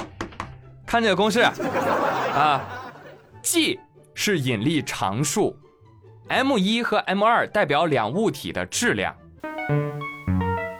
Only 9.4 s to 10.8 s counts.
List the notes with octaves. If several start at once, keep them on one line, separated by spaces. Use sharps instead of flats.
D#4
F#5
D3
C#6
F#2
A#4
E5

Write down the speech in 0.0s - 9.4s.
看这个公式啊，G 是引力常数，m 一和 m 二代表两物体的质量